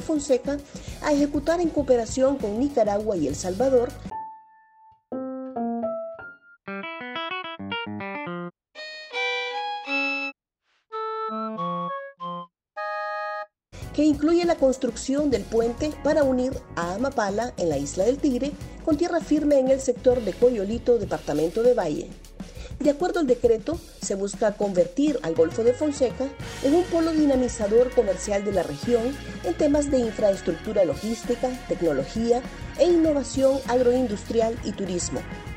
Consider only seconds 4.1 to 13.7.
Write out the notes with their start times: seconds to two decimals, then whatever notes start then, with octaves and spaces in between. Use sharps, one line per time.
4.11 A5
5.12 C4
5.56 A#3
5.82 E5
6.19 F6
6.68 G3
6.83 E4
7.01 B3
7.16 E4
7.31 F#4
7.44 E4
7.59 G2
7.72 A#4
7.87 G#2
8.00 G3
8.15 D4
8.27 F3
8.76 D#5
9.12 B4 G5
9.52 G#5
9.85 C#4 E6
10.93 A4 E6
11.30 A3
11.57 F3 C#6
11.89 C#5
12.20 F3 C6
12.77 D#5 G#5